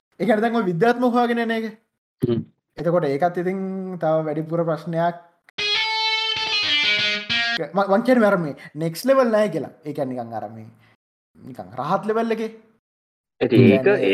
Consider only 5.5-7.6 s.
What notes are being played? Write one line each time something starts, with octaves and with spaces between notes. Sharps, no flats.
G#4
A4
A4
A4
G#4
D#4
D4
G#3
G#3
A#3